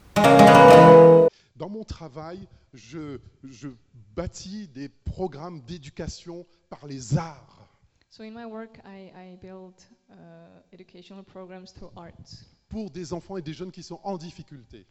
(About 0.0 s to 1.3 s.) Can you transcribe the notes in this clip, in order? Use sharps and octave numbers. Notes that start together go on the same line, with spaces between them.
G#3
C#3 A#3
G#3
C#3 B3
A#3
E3 G#3 B3